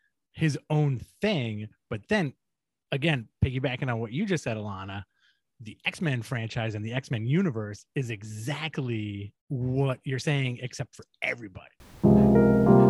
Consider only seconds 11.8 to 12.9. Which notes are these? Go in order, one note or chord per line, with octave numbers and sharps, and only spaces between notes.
C#2 C3 F3 G#3
A#4
C3 G3 A#3 F4